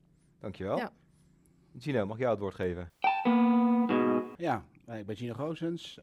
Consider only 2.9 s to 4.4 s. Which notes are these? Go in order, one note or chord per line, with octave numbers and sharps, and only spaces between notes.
G5 A5
A#3 B3
G#2 B2 G#3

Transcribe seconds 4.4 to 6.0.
Ja, ik ben Gino Goosens.